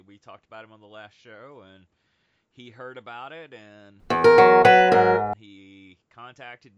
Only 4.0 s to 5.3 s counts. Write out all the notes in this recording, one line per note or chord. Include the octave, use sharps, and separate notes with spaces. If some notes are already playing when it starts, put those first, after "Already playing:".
E2
A#4
F#3
F#3 B4
G#2 A#4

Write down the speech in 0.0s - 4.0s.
We talked about him on the last show, and he heard about it, and